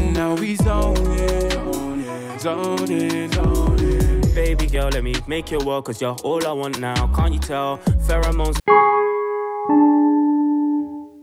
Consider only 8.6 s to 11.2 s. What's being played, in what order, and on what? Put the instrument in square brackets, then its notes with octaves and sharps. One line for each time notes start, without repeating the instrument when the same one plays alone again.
[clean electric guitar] G#4 [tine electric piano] B5 C#6 C7
[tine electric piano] D4 A5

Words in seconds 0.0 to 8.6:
and now we zone in, zone in, zone in. Baby girl, let me make your world, cause you're all I want now. Can't you tell? Pheromones